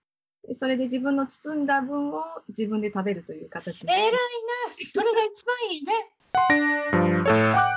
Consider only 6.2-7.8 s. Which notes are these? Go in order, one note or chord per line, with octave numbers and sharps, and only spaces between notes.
F#5 C6
D4 A#6 D7
G2 F3
A2 A4 C#5
F#5 G5 D6 F#6